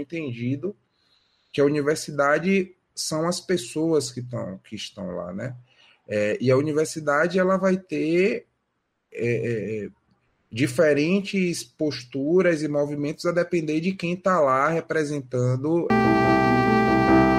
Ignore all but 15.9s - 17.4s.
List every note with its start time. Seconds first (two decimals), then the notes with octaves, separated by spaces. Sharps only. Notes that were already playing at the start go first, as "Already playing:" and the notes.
Already playing: C2 B2 A3 G4
16.04 C2
16.25 C2
16.46 B2
16.67 A3
16.88 C2
17.08 C2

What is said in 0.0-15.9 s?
entendido que a universidade são as pessoas que estão que estão lá, né? É, e a universidade ela vai ter é, é, diferentes posturas e movimentos a depender de quem está lá representando